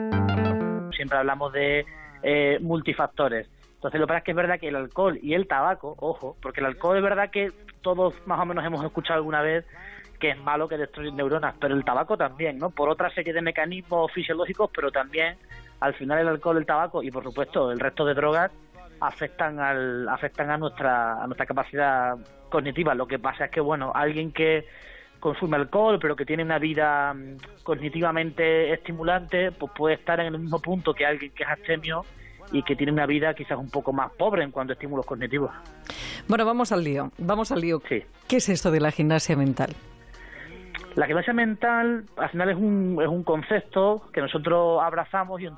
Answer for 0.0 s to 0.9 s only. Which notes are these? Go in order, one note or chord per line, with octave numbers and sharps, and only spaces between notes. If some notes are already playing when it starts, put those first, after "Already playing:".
Already playing: A3
G2 G5
F5
A3
E5
F3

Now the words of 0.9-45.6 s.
Siempre hablamos de eh, multifactores. Entonces lo que pasa es que es verdad que el alcohol y el tabaco, ojo, porque el alcohol es verdad que todos más o menos hemos escuchado alguna vez que es malo que destruye neuronas, pero el tabaco también, ¿no? Por otra serie de mecanismos fisiológicos, pero también al final el alcohol, el tabaco y por supuesto el resto de drogas afectan al afectan a nuestra a nuestra capacidad cognitiva. Lo que pasa es que bueno, alguien que consume alcohol, pero que tiene una vida mm, cognitivamente estimulante, pues puede estar en el mismo punto que alguien que es abstemio y que tiene una vida quizás un poco más pobre en cuanto a estímulos cognitivos. Bueno, vamos al lío, vamos al lío. Sí. ¿Qué es esto de la gimnasia mental? La gimnasia mental al final es un, es un concepto que nosotros abrazamos y en